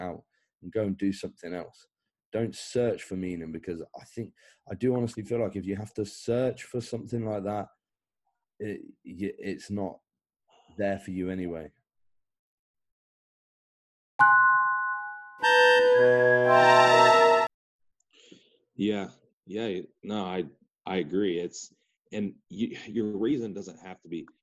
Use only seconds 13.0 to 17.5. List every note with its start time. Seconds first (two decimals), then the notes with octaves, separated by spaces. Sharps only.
14.19 G#5 C6 F#6
15.43 B4 A5 A#5 G6
15.95 B2 G#6
16.47 E5 G5 A5 A#5 C6 E6
16.91 A#4 E5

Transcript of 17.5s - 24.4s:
Yeah, yeah, no, I I agree. It's and you, your reason doesn't have to be.